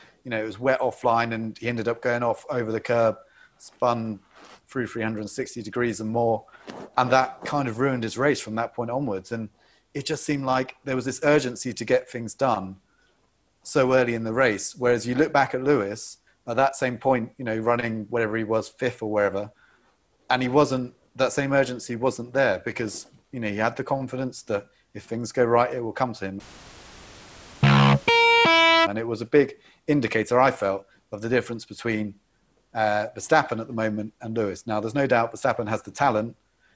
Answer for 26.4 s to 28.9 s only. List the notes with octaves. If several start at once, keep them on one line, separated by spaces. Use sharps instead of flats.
C#2
A#4
E4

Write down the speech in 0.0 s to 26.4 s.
you know it was wet offline and he ended up going off over the curb spun through 360 degrees and more and that kind of ruined his race from that point onwards and it just seemed like there was this urgency to get things done so early in the race whereas you look back at lewis at that same point you know running whatever he was fifth or wherever and he wasn't that same urgency wasn't there because you know, he had the confidence that if things go right, it will come to him.